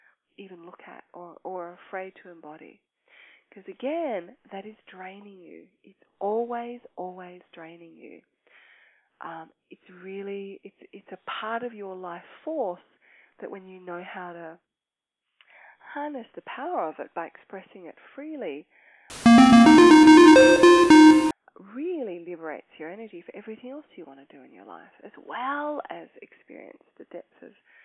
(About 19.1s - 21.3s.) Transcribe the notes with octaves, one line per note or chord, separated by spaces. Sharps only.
A#3
C4
A#3
D#4
F4
D#4
D#4
F4
D#4
C5
F4
D#4